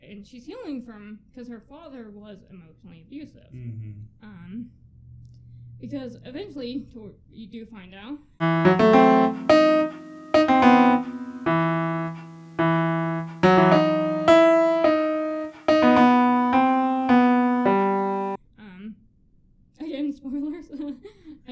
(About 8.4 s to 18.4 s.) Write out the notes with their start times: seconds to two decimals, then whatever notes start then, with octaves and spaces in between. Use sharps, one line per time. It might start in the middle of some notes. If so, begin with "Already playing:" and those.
Already playing: E3
8.65 F#3
8.79 A3
8.93 C4
9.49 D#4
10.34 D#4
10.48 C4
10.62 B3
11.46 E3
12.59 E3
13.43 F#3
13.57 E3
13.72 D#4
14.28 E4
14.84 D#4
15.68 D#4
15.82 B3
15.96 B3
16.53 C4
17.09 B3
17.65 G3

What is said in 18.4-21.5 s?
Um, again, spoilers. I